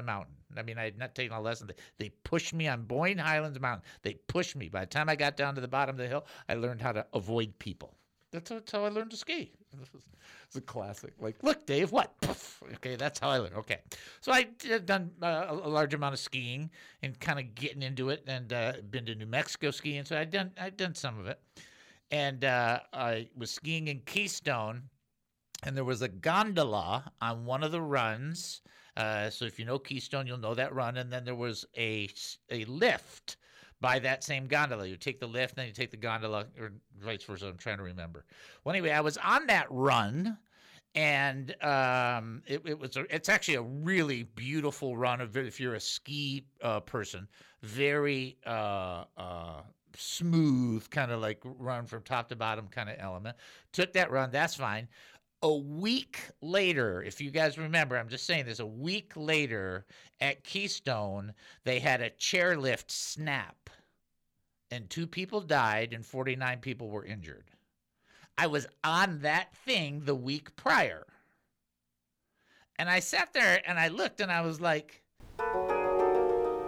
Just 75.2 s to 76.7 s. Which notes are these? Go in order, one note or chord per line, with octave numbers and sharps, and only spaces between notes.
A#3 A4 B4
F#3
D4 G#4 A#4
F#3
D#4 G4 A4
A#3
A#3
D#4